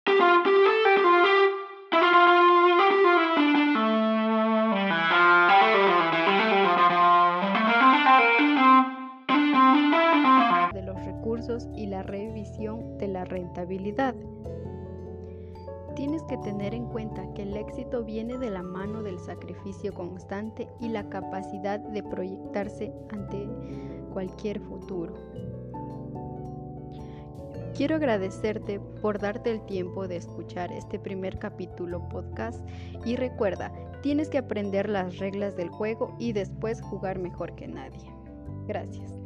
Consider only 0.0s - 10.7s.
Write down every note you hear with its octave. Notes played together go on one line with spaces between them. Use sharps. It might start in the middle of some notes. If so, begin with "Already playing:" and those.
G4
F4
G4
A4
G4
G4
F4
G4
E4
F4
F4
F4
G4
G4
F4
E4
D4
D4
A3
G3
E3
F3
G3
A3
G3
F3
E3
E3
G3
A3
G3
F3
F3
F3
G3
A3
A#3
C4
D4
C4
A#3
D4
C4
C4
D4
C4
D4
E4
D4
C4
A#3
F3